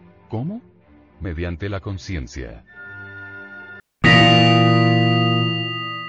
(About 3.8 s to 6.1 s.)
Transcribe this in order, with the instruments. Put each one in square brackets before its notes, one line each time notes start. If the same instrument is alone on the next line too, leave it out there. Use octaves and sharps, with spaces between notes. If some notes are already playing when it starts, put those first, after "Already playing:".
[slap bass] A#2 [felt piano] E3 A#6 [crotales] D#6 B6 F7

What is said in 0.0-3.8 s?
¿Cómo? Mediante la conciencia.